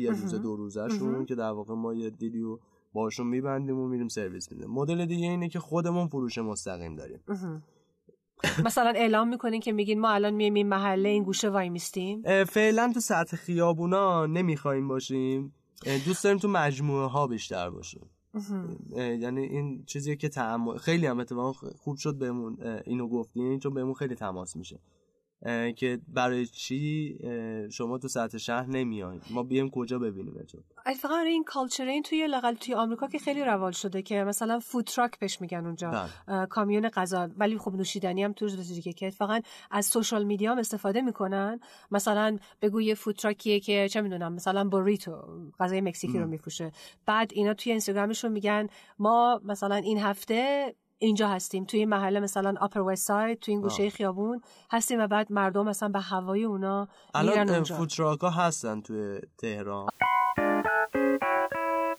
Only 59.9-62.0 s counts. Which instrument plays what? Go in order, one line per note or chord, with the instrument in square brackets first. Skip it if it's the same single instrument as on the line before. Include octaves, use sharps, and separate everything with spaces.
[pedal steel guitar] F#5 B5 C6
G#3 D4 F4 D5
A4 E5 G#5 F#6
C#4 G#4 C5
E4 F#4 C#5 G5
E4 C#5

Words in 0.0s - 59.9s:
یه روزه دو روزه شون که در واقع ما یه deal ی رو باشون میبندیم و میریم سرویس میدیم. مدل دیگه اینه که خودمون فروش مستقیم داریم. مثلا اعلام می‌کنین که میگین ما الان میایم این محله این گوشه وای میستیم. فعلا تو سطح خیابونا نمی‌خوایم باشیم. دوست داریم تو مجموعه ها بیشتر باشیم. یعنی این چیزیه که تعامل خیلی هم اتفاقا خوب شد بهمون اینو گفتین چون بهمون خیلی تماس میشه. که برای چی شما تو سطح شهر نمیاین ما بیایم کجا ببینیم اتفاقا آره این culture این توی لاقل توی آمریکا که خیلی روال شده که مثلا food truck بهش میگن اونجا بله. کامیون غذا ولی خب نوشیدنی هم توش دیگه که اتفاقا از social media هم استفاده می‌کنن. مثلا بگو یه food truck یه که چه می‌دونم مثلا بوریتو غذای مکزیکی رو میفروشه. بعد اینا توی اینستاگرامشون میگن ما مثلا این هفته اینجا هستیم. توی محله مثلا Upper West Side توی این گوشه خیابون هستیم و بعد مردم مثلا به هوای اونا الان اونجا. food truck ها هستن توی تهران.